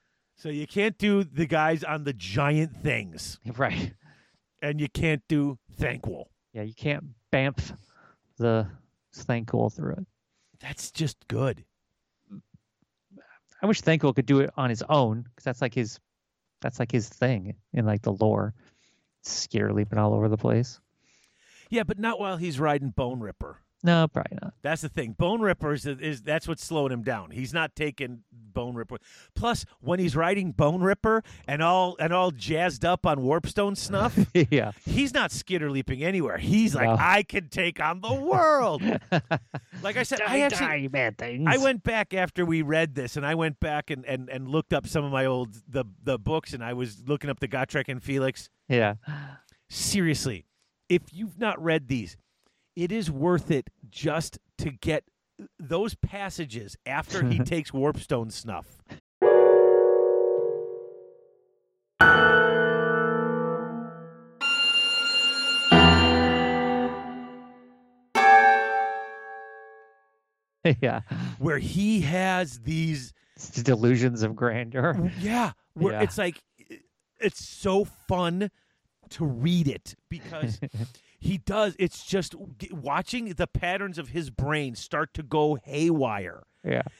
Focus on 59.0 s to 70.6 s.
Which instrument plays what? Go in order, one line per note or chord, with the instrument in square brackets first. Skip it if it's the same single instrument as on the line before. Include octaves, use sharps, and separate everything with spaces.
[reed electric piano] F#4 G#4 A#4 B4 C#5 D5
[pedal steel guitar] E3 A#3 A4 [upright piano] F#6
[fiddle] F6
[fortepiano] E2 [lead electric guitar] B3 G4
[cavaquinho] A4 C#5 G5 D6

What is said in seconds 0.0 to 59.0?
So you can't do the guys on the giant things, right. and you can't do Thanquol. Yeah, you can't bamf the Thanquol through it. That's just good. I wish Thanquol could do it on his own because that's like his that's like his thing in like the lore. Scare leaping all over the place. Yeah, but not while he's riding Boneripper. No, probably not. That's the thing. Boneripper is, is that's what's slowing him down. He's not taking Boneripper. Plus, when he's riding Boneripper and all and all jazzed up on Warpstone snuff, yeah. he's not skitter leaping anywhere. He's like, No. I can take on the world. like I said, I actually bad things. I went back after we read this, and I went back and, and, and looked up some of my old the the books, and I was looking up the Gotrek and Felix. Yeah. Seriously, if you've not read these, it is worth it just to get those passages after he takes Warpstone snuff,